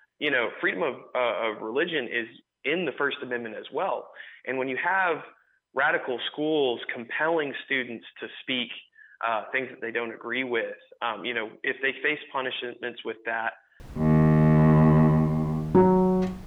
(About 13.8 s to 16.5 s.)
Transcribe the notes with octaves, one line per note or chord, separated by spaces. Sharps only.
D#2
F#3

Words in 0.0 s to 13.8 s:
You know, freedom of, uh, of religion is in the First Amendment as well. And when you have radical schools compelling students to speak uh, things that they don't agree with, um, you know, if they face punishments with that,